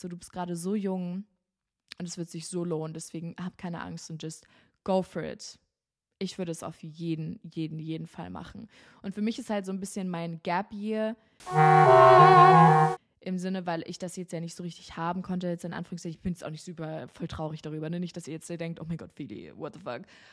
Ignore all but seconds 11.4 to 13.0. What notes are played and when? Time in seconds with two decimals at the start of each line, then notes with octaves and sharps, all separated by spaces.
11.52 D#3 F#4
11.86 C3
12.19 D#3
12.35 D#3
12.51 E3
12.68 D#3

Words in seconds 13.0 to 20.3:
im Sinne, weil ich das jetzt ja nicht so richtig haben konnte, jetzt in Anführungszeichen. Ich bin jetzt auch nicht super voll traurig darüber, ne? Nicht, dass ihr jetzt denkt, oh mein Gott, Fili, what the fuck.